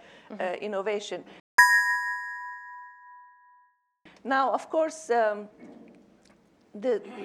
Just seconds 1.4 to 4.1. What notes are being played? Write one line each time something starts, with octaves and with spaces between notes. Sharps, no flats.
B5 G#6 A#6